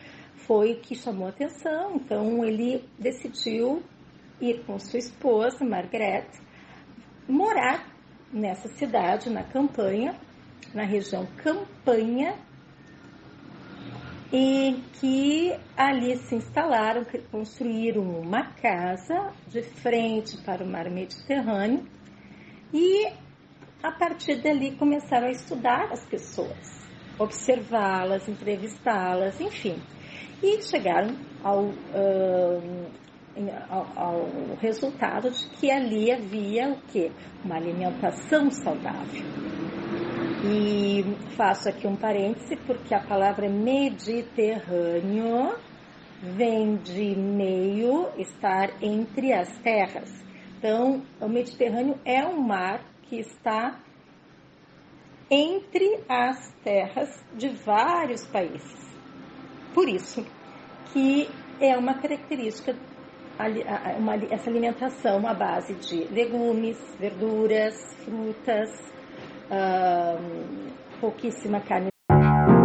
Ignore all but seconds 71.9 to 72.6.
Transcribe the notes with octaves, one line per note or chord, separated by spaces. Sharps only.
D2
C3 F3 A#3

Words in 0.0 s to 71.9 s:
Foi o que chamou a atenção, então ele decidiu ir com sua esposa, Margaret, morar nessa cidade, na campanha, na região Campanha, e que ali se instalaram, construíram uma casa de frente para o mar Mediterrâneo e a partir dali começaram a estudar as pessoas, observá-las, entrevistá-las, enfim. E chegaram ao, ao, ao, resultado de que ali havia o quê? Uma alimentação saudável. E faço aqui um parêntese porque a palavra Mediterrâneo vem de meio, estar entre as terras. Então, o Mediterrâneo é um mar que está entre as terras de vários países. Por isso que é uma característica essa alimentação à base de legumes, verduras, frutas, pouquíssima carne